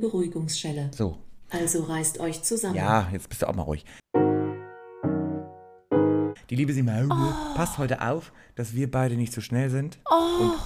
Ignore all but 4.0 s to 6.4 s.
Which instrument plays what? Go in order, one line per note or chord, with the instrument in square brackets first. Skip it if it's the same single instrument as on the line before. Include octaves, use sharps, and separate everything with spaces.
[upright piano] G#2 D#3 F#4 A#4
F#2 D#3
G#2 D#3 G#4 B4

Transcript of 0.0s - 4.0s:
Beruhigungsschelle. So, Also reißt euch zusammen. Ja, jetzt bist du auch mal ruhig.